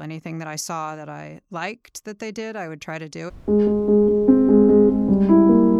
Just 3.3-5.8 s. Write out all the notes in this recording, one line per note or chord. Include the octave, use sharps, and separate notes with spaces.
G#3
G#3
G#3
G#3
C4
G#3
G#3
G#3
G3
E4
A#3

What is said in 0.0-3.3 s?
Anything that I saw that I liked that they did, I would try to do